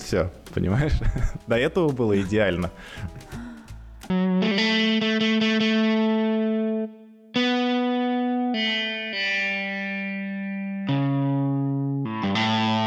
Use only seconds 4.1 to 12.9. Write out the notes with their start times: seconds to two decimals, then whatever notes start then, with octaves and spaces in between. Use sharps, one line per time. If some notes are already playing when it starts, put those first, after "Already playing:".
Already playing: F#3
4.42 A3
4.51 G3
4.58 A3
5.01 A3
5.21 A3
5.41 A3
5.60 A3
7.36 B3
8.54 A3
9.13 G3
10.89 C#3
12.05 A2
12.23 G2
12.35 A2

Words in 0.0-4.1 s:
все, понимаешь? До этого было идеально.